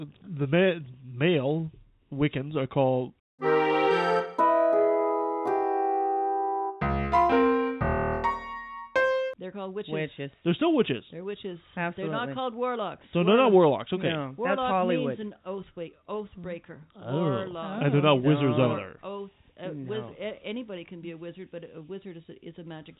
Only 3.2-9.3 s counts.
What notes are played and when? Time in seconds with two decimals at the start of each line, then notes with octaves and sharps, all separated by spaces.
3.41 D#3 C4 G4 A#4
3.90 F3 A4 G6
4.38 E4 B4 D#5
4.73 G#4
5.45 F#4 G4
6.81 C#2
7.12 F4 B5 C6
7.29 C4 A#4
7.81 D#1
8.24 A#5 C#6
8.96 C5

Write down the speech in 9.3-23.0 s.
They're called witches. Witches. They're still witches. They're witches. Absolutely. They're not called warlocks. So they're not warlocks. Okay. No, that's Warlock Hollywood. means an oath wa- oath breaker. Oh. Warlock. And they're not wizards No. either. Oath. Uh, No. wiz- a- anybody can be a wizard, but a wizard is a, is a magic